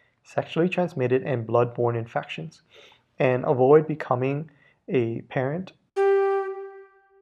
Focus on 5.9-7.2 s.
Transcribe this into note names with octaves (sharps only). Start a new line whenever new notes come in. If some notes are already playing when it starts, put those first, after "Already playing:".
G4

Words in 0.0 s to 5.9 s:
sexually transmitted and blood-borne infections, and avoid becoming a parent